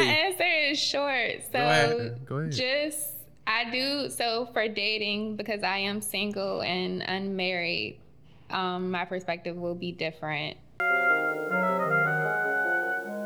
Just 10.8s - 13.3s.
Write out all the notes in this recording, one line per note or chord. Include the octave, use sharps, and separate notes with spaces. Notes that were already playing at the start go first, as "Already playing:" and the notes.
Already playing: F#3 F5
C3
D#3
D2
F#3 F5
E5
C3
D#5
D#3
F5
F#2 F#5
G#3
C#3
F3
F#2
G#3